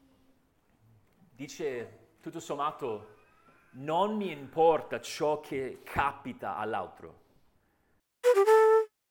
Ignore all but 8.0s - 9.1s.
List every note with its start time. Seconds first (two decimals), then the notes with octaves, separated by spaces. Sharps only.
8.24 B4
8.35 G4
8.46 A4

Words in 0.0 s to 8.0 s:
Dice tutto sommato, non mi importa ciò che capita all'altro.